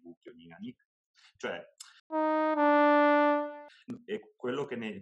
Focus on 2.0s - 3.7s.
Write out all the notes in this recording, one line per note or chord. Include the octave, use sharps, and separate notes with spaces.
D#4
D4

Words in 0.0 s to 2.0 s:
buchi ogni anno. Cioè,